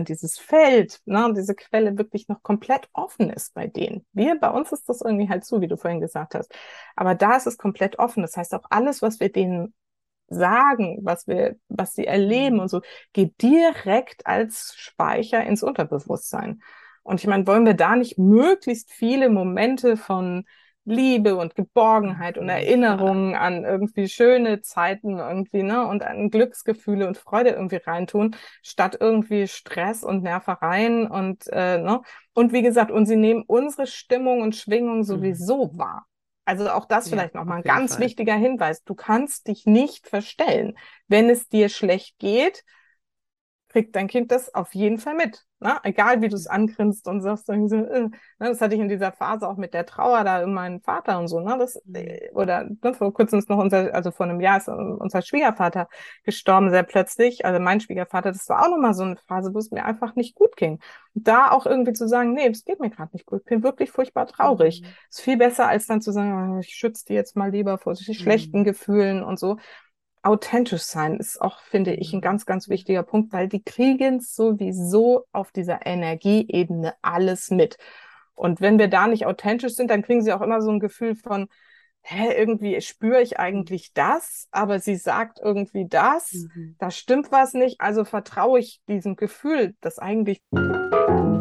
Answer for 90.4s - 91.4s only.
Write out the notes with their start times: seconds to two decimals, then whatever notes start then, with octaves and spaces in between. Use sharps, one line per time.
90.52 F#1 F4 F6
90.70 F#4 F6
90.92 G#4 A4 B4 E5 D6 D#6
91.07 F2 F#4 G#5
91.22 G#2 E3